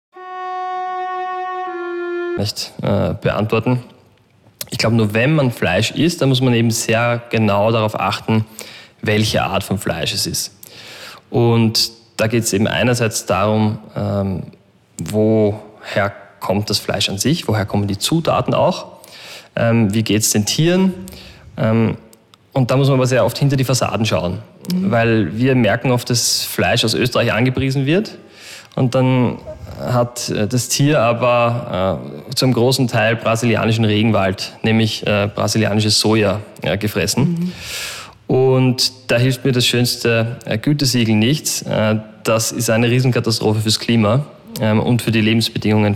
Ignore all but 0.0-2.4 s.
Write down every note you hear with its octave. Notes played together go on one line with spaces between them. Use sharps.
F#4
F4